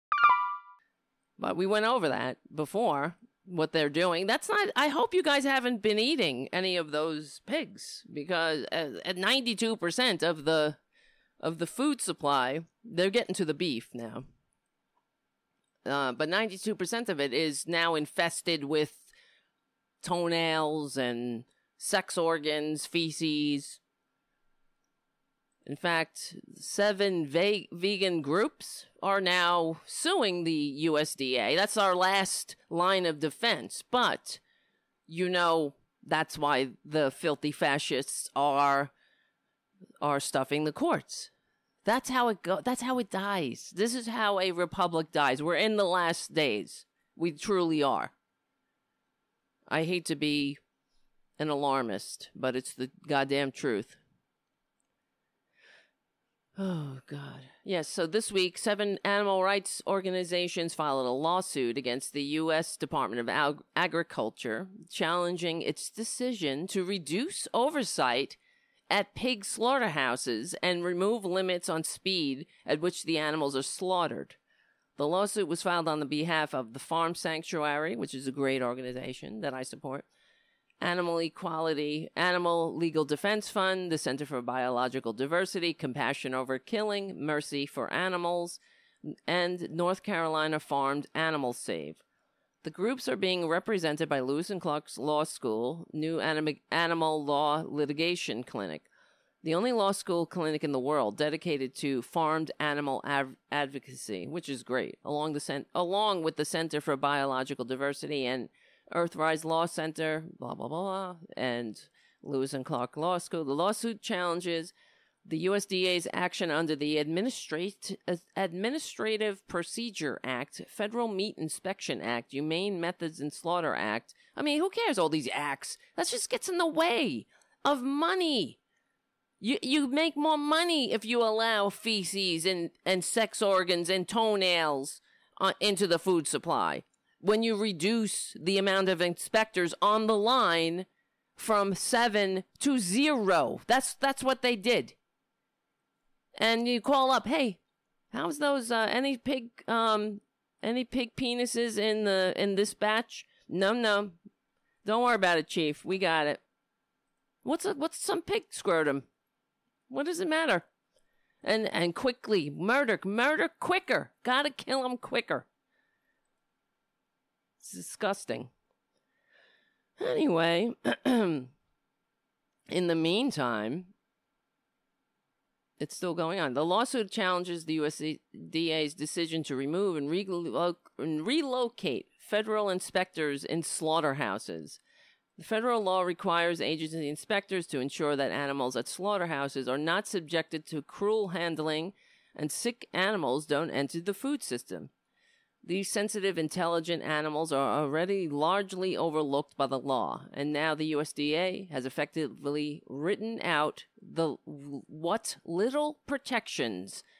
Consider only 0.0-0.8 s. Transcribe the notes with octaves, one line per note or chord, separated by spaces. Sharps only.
D6
F6
D6
B5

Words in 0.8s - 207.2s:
but we went over that before what they're doing. That's not, I hope you guys haven't been eating any of those pigs because at 92% of the, of the food supply, they're getting to the beef now. Uh, but 92% of it is now infested with toenails and sex organs, feces. In fact, seven ve- vegan groups are now suing the USDA. That's our last line of defense. But, you know, that's why the filthy fascists are are stuffing the courts. That's how it go that's how it dies. This is how a republic dies. We're in the last days. We truly are. I hate to be an alarmist, but it's the goddamn truth. Oh, God. Yes, so this week, seven animal rights organizations filed a lawsuit against the U.S. Department of Ag- Agriculture, challenging its decision to reduce oversight at pig slaughterhouses and remove limits on speed at which the animals are slaughtered. The lawsuit was filed on the behalf of the Farm Sanctuary, which is a great organization that I support, Animal Equality, Animal Legal Defense Fund, the Center for Biological Diversity, Compassion Over Killing, Mercy for Animals, and North Carolina Farmed Animal Save. The groups are being represented by Lewis and Clark's Law School, New Anim- Animal Law Litigation Clinic. The only law school clinic in the world dedicated to farmed animal av- advocacy, which is great, along the cent- along with the Center for Biological Diversity and Earthrise Law Center, blah blah blah, and Lewis and Clark Law School. The lawsuit challenges the USDA's action under the Administrat- Administrative Procedure Act, Federal Meat Inspection Act, Humane Methods in Slaughter Act. I mean, who cares all these acts? That just gets in the way of money. You you make more money if you allow feces and, and sex organs and toenails uh, into the food supply. When you reduce the amount of inspectors on the line from seven to zero, that's that's what they did and you call up, hey, how's those uh, any pig um any pig penises in the in this batch? No, no, don't worry about it, chief. We got it. What's a, what's some pig scrotum? What does it matter? And and quickly murder, murder quicker. Gotta kill him quicker. It's disgusting. Anyway, in the meantime, it's still going on. The lawsuit challenges the USDA's decision to remove and, and relocate federal inspectors in slaughterhouses. The federal law requires agency inspectors to ensure that animals at slaughterhouses are not subjected to cruel handling and sick animals don't enter the food system. These sensitive, intelligent animals are already largely overlooked by the law, and now the USDA has effectively written out the what little protections